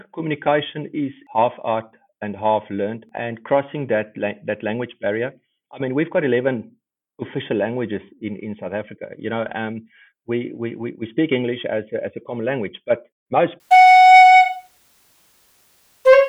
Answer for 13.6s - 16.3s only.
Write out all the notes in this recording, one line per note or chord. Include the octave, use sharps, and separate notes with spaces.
F#5
C5
C#5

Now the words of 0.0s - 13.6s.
communication is half art and half learned, and crossing that la- that language barrier. I mean, we've got 11 official languages in, in South Africa. You know, um, we, we, we speak English as a, as a common language, but most